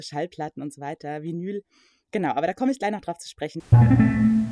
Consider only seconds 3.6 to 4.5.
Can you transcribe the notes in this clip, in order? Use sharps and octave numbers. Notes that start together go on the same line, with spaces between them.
A#2
A3
C4
A3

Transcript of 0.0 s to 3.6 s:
Schallplatten und so weiter, Vinyl. Genau, aber da komme ich gleich noch drauf zu sprechen.